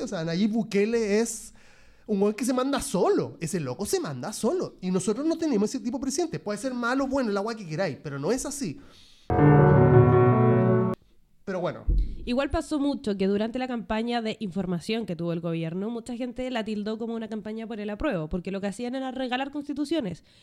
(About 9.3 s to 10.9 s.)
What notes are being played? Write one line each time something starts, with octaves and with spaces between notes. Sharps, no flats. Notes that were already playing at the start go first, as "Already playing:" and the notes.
Already playing: E1
D3
F#3
B2
B2
B2
A3
F#3
F#3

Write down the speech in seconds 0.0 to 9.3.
O sea, Nayib Bukele es un güey que se manda solo. Ese loco se manda solo. Y nosotros no tenemos ese tipo de presidente. Puede ser malo o bueno, el agua que queráis, pero no es así.